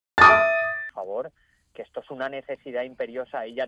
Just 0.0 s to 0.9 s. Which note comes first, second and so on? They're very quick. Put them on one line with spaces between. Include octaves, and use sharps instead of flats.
A6 D#6 D6 E5